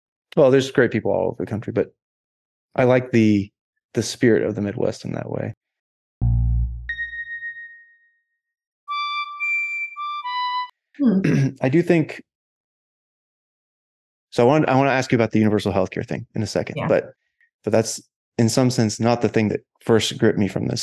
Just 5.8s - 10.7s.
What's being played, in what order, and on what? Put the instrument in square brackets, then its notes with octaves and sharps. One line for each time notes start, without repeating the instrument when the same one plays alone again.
[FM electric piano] A#1
A#6
[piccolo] D6
D7
D6
B5